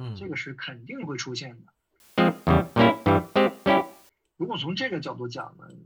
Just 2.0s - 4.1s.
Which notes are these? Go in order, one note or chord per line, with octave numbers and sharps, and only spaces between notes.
F3 G#3 C4
E2 C#3 G3
A#2 G3 A#3 C#4 E4
G2 E3 G3
G#3 C4 G4
G3 C#4 E4 G4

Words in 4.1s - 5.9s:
如果从这个角度讲呢，